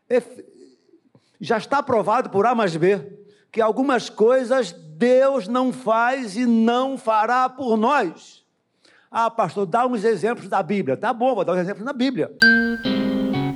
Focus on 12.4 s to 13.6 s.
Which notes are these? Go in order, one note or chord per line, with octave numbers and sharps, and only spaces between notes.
A#3 G6
G3 G#3 C4
C#3 F#4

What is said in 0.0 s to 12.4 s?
Já está provado por A mais B que algumas coisas Deus não faz e não fará por nós. Ah, pastor, dá uns exemplos da Bíblia. Tá bom, vou dar uns exemplos na Bíblia.